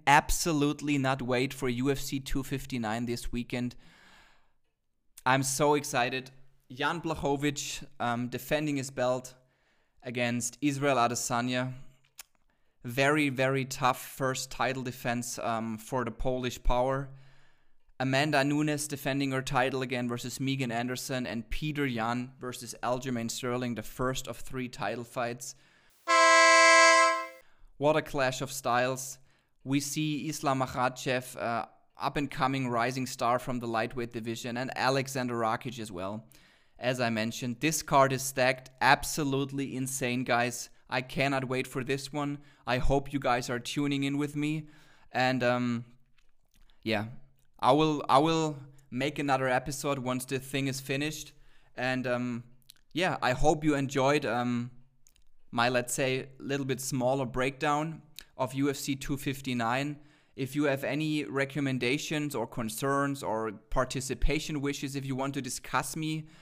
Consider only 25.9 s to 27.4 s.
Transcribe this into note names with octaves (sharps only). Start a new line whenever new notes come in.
E4 C5